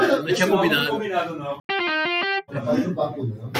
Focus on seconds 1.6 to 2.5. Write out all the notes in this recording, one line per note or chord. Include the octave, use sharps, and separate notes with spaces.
G4
F4
D#4
F4
G4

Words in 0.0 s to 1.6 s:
não, tinha combinado. Não combinado, não.